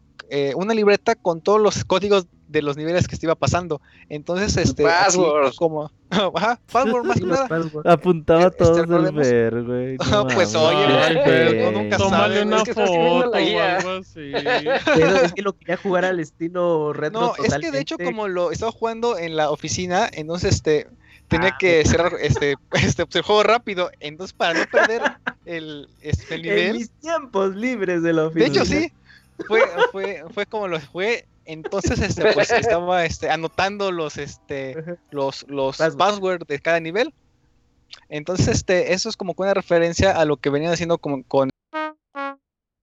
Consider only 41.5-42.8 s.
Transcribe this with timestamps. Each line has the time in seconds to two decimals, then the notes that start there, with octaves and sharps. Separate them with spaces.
41.74 D#4
42.16 C#4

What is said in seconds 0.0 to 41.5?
eh, una libreta con todos los códigos de los niveles que se iba pasando. Entonces, este, Password. como, ajá, password más que nada. Apuntaba Este, todos recordemos- ver, güey. no Pues, mames, oye, feo. nunca Tómale sabe, una es que foto la o guía. algo así. Pero es que lo quería jugar al estilo retro No, es que de hecho como lo estaba jugando en la oficina, entonces este tenía Ah, que cerrar este, este pues, el juego rápido, entonces para no perder el, este, el En nivel. mis tiempos libres de la De oficina. hecho sí, fue, fue, fue como lo fue Entonces, este, pues estaba este, anotando los, este, los, los Password. passwords de cada nivel. Entonces, este, eso es como que una referencia a lo que venían haciendo con, con